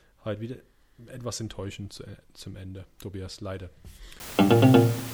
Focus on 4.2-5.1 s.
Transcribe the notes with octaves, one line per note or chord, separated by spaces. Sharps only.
G2
A#2
C3
A#2